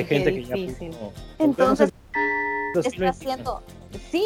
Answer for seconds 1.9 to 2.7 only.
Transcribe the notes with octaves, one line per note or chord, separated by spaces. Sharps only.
D4 G#4 A#5 A6 B6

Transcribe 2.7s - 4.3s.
está el 2021. haciendo... Sí,